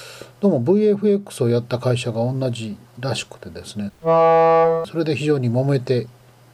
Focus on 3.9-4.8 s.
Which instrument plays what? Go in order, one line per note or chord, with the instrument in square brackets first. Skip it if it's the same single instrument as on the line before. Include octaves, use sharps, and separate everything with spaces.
[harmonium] E3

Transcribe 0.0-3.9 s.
どうも VFX をやった会社が同じらしくてですね。